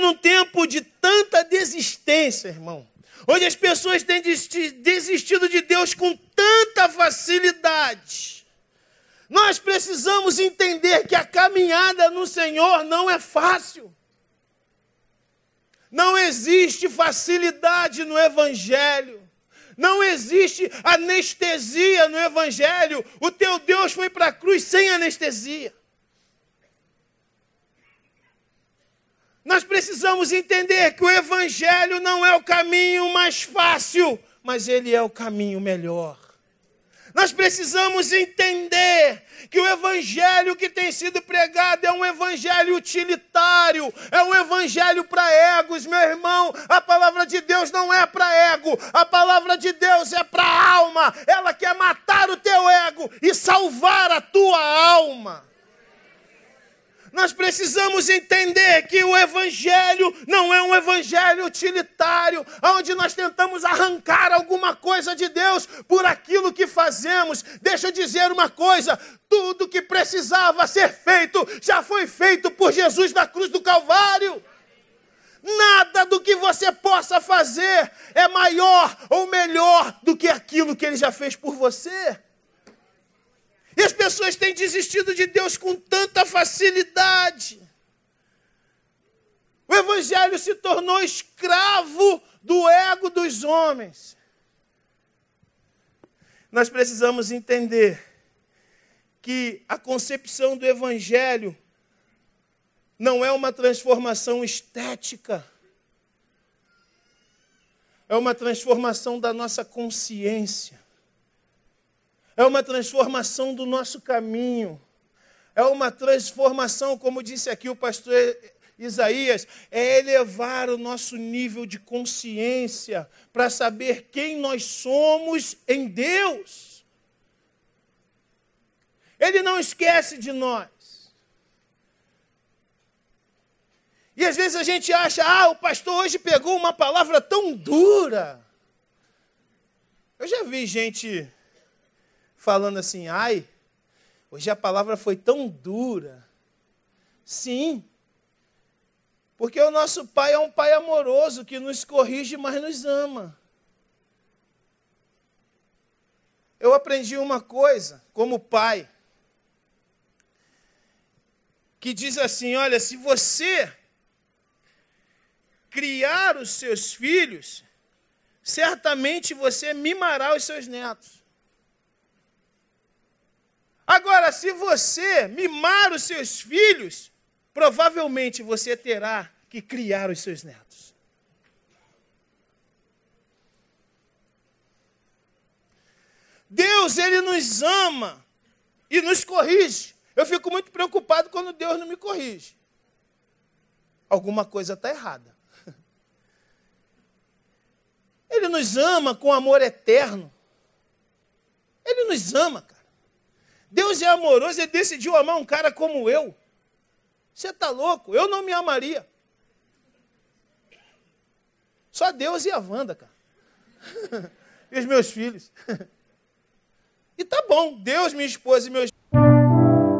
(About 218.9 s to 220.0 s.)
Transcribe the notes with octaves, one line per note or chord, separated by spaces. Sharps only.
B2 D4
G2 E4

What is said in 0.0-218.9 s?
num tempo de tanta desistência, irmão, onde as pessoas têm desistido de Deus com tanta facilidade, nós precisamos entender que a caminhada no Senhor não é fácil. Não existe facilidade no Evangelho. Não existe anestesia no Evangelho. O teu Deus foi para a cruz sem anestesia. Nós precisamos entender que o Evangelho não é o caminho mais fácil, mas ele é o caminho melhor. Nós precisamos entender que o evangelho que tem sido pregado é um evangelho utilitário, é um evangelho para egos, meu irmão. A palavra de Deus não é para ego, a palavra de Deus é para alma. Ela quer matar o teu ego e salvar a tua alma. Nós precisamos entender que o Evangelho não é um Evangelho utilitário, onde nós tentamos arrancar alguma coisa de Deus por aquilo que fazemos. Deixa eu dizer uma coisa: tudo que precisava ser feito já foi feito por Jesus na cruz do Calvário. Nada do que você possa fazer é maior ou melhor do que aquilo que ele já fez por você. E as pessoas têm desistido de Deus com tanta facilidade. O Evangelho se tornou escravo do ego dos homens. Nós precisamos entender que a concepção do Evangelho não é uma transformação estética, é uma transformação da nossa consciência é uma transformação do nosso caminho, é uma transformação, como disse aqui o pastor Isaías, é elevar o nosso nível de consciência para saber quem nós somos em Deus. Ele não esquece de nós. E às vezes a gente acha, ah, o pastor hoje pegou uma palavra tão dura. Eu já vi gente falando assim, ai, hoje a palavra foi tão dura. Sim, porque o nosso Pai é um Pai amoroso que nos corrige, mas nos ama. Eu aprendi uma coisa como pai, que diz assim: olha, se você criar os seus filhos, certamente você mimará os seus netos. Agora, se você mimar os seus filhos, provavelmente você terá que criar os seus netos. Deus, ele nos ama e nos corrige. Eu fico muito preocupado quando Deus não me corrige. Alguma coisa está errada. Ele nos ama com amor eterno. Ele nos ama, cara. Deus é amoroso, ele decidiu amar um cara como eu. Você está louco? Eu não me amaria. Só Deus e a Wanda, cara. e os meus filhos. e tá bom, Deus, minha esposa e meus